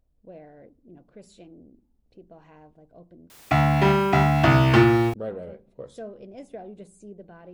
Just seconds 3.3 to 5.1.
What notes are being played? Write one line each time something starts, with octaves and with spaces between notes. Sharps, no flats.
D2
G3
D2
C2
A#2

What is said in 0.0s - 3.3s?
where you know Christian people have like open.